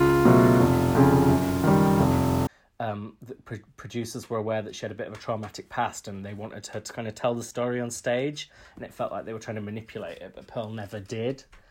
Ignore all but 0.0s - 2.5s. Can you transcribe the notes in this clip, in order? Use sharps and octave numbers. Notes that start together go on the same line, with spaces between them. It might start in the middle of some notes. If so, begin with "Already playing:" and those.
Already playing: C#2 F4
B2 F#3 A3
F1
F2 C#3
F#2
D#3 G3
F1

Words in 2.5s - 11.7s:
um, the pro- producers were aware that she had a bit of a traumatic past and they wanted her to kind of tell the story on stage and it felt like they were trying to manipulate it but Pearl never did